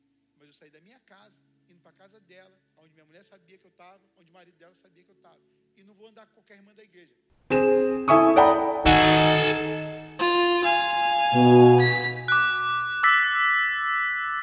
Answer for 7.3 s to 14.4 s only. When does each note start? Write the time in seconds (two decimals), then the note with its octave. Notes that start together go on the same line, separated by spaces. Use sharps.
7.50 C4 G#4 E7
8.08 E4 A4 E5 G#5 C#6 D#6
8.36 A4 D5 F#5 G5 A#5 B5
8.86 D#3 D#4 F#4 A4 G#5
10.19 F4
10.64 F5 G#5
11.34 B2
11.80 B6
12.28 D6 F#6
13.03 D6 E6 A6 B6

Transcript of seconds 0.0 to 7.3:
Mas eu saí da minha casa, indo para a casa dela, onde minha mulher sabia que eu estava, onde o marido dela sabia que eu estava. E não vou andar com qualquer irmã da igreja.